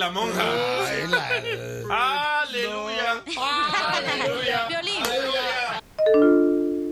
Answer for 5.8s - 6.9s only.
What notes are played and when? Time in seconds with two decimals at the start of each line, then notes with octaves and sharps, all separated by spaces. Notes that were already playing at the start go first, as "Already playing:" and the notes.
5.99 D#5
6.06 A4
6.14 D4
6.22 F4